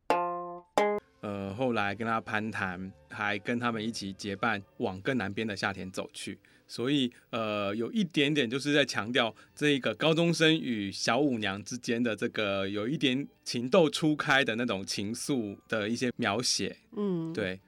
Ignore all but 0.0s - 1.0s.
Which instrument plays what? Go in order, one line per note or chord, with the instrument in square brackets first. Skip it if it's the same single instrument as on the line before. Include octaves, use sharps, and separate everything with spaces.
[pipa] F3
G#3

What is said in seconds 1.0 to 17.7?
呃，后来跟他攀谈，还跟他们一起结伴往更南边的夏田走去。所以，呃，有一点点就是在强调这个高中生与小舞娘之间的这个有一点情窦初开的那种情愫的一些描写，嗯，对。